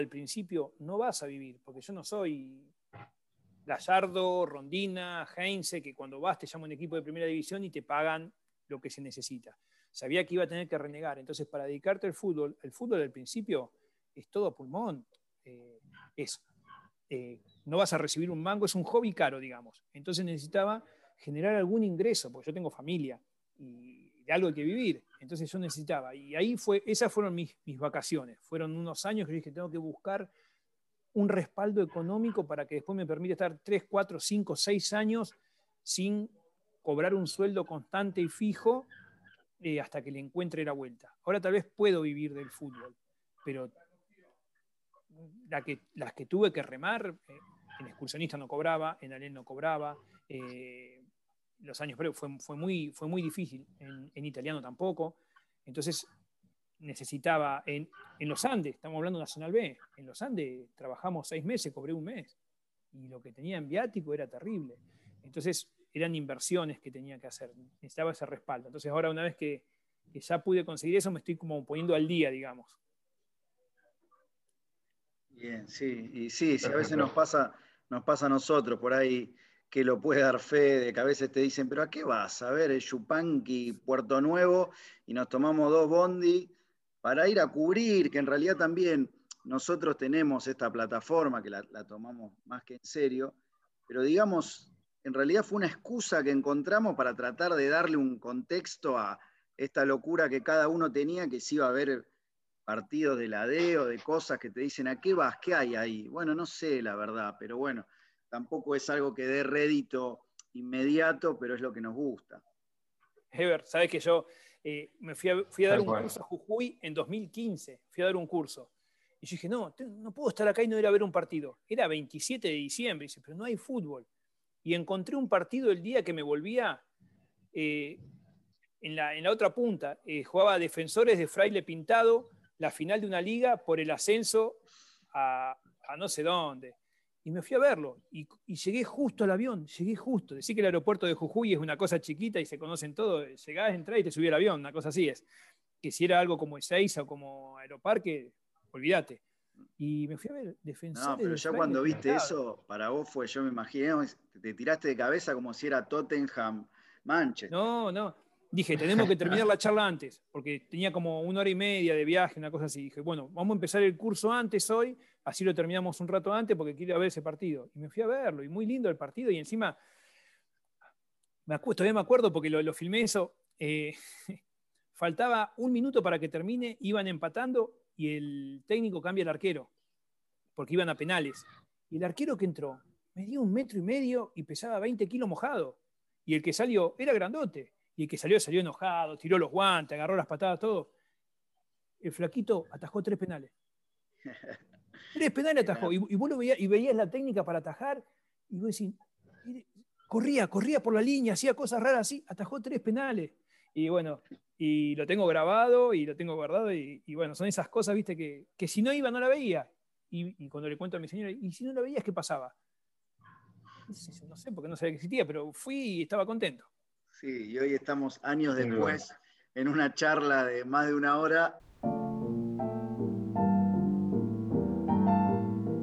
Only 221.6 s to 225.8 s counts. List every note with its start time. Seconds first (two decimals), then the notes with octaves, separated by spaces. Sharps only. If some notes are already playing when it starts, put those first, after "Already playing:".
221.83 C#3 F3 A3 D5 F5
222.21 A#2 F3 A#3
222.59 A#2 A3 E5 G5
222.98 A2 G3 A#3
223.35 G2 E3 G3 A#3 F5 A5
223.74 G2 D3 F3
224.12 A2 G3 A#3
224.51 E2 E3 G3 A#3
224.88 G2 E3 A3 G5 A#5
225.07 F5 A5
225.27 A2 G3 A#3
225.66 E3 A#3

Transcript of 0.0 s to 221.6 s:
al principio no vas a vivir, porque yo no soy Gallardo, Rondina, Heinze, que cuando vas te llaman un equipo de primera división y te pagan lo que se necesita. Sabía que iba a tener que renegar. Entonces, para dedicarte al fútbol, el fútbol al principio es todo pulmón. Eh, es, eh, no vas a recibir un mango, es un hobby caro, digamos. Entonces necesitaba generar algún ingreso, porque yo tengo familia y algo que vivir. Entonces yo necesitaba. Y ahí fue, esas fueron mis, mis vacaciones. Fueron unos años que dije, tengo que buscar un respaldo económico para que después me permita estar 3, 4, 5, 6 años sin cobrar un sueldo constante y fijo eh, hasta que le encuentre la vuelta. Ahora tal vez puedo vivir del fútbol, pero la que, las que tuve que remar, eh, en excursionista no cobraba, en Alén no cobraba, eh, los años previos fue, fue, muy, fue muy difícil, en, italiano tampoco. Entonces necesitaba, en, los Andes, estamos hablando de Nacional B, en los Andes trabajamos seis meses, cobré un mes, y lo que tenía en viático era terrible. Entonces eran inversiones que tenía que hacer, necesitaba ese respaldo. Entonces ahora una vez que, que ya pude conseguir eso, me estoy como poniendo al día, digamos. Bien, sí, y sí, a veces nos pasa, nos pasa a nosotros por ahí que lo puede dar fe, de que a veces te dicen, pero ¿a qué vas? A ver, el Yupanqui, Puerto Nuevo, y nos tomamos dos bondi para ir a cubrir, que en realidad también nosotros tenemos esta plataforma, que la, la tomamos más que en serio, pero digamos, en realidad fue una excusa que encontramos para tratar de darle un contexto a esta locura que cada uno tenía, que se iba a ver partidos de la D o de cosas que te dicen, ¿a qué vas? ¿Qué hay ahí? Bueno, no sé la verdad, pero bueno, tampoco es algo que dé rédito inmediato, pero es lo que nos gusta. Heber, sabes que yo eh, me fui a, dar un curso a Jujuy en 2015, fui a dar un curso. Y yo dije, no, no puedo estar acá y no ir a ver un partido. Era 27 de diciembre, y dice, pero no hay fútbol. Y encontré un partido el día que me volvía eh, en, la, en, la, otra punta. Eh, jugaba Defensores de Fraile Pintado la final de una liga por el ascenso a, no sé dónde. Y me fui a verlo y, llegué justo al avión, llegué justo. Decir que el aeropuerto de Jujuy es una cosa chiquita y se conocen todos. Llegás, entrás y te subí al avión, una cosa así es. Que si era algo como Ezeiza o como Aeroparque, olvídate. Y me fui a ver defensores. No, pero ya cuando viste eso, para vos fue, yo me imagino, te tiraste de cabeza como si era Tottenham, Manchester. No, no dije, tenemos que terminar la charla antes, porque tenía como una hora y media de viaje, una cosa así. Dije, bueno, vamos a empezar el curso antes hoy, así lo terminamos un rato antes porque quiero ver ese partido. Y me fui a verlo, y muy lindo el partido, y encima, me acuerdo, todavía me acuerdo porque lo, filmé eso, eh, faltaba un minuto para que termine, iban empatando y el técnico cambia el arquero, porque iban a penales. Y el arquero que entró medía un metro y medio y pesaba 20 kilos mojado. Y el que salió era grandote y el que salió salió enojado, tiró los guantes, agarró las patadas, todo. El flaquito atajó tres penales. tres penales atajó. Y, vos lo veías, y veías la técnica para atajar, y vos decís, corría, corría por la línea, hacía cosas raras así, atajó tres penales. Y bueno, y lo tengo grabado y lo tengo guardado, y, bueno, son esas cosas, viste, que, que, si no iba no la veía. Y, cuando le cuento a mi señora, ¿y si no la veías qué pasaba? No sé, porque no sabía que existía, pero fui y estaba contento. Sí, y hoy estamos años después en una charla de más de una hora